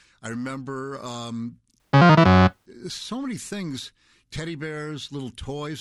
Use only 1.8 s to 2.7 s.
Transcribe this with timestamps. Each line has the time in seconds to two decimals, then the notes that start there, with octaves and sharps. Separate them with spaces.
1.93 C#3
2.01 F3
2.09 D#3
2.17 E3
2.25 F#2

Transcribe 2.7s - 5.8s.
so many things teddy bears, little toys.